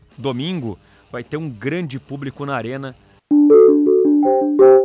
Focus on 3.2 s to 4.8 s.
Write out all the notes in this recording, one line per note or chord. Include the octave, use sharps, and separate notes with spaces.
D4
F#4 A4
D4
F#4 A4
D4
G4 C5 G5
D4
G4 C5 G5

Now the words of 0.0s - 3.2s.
domingo vai ter um grande público na arena,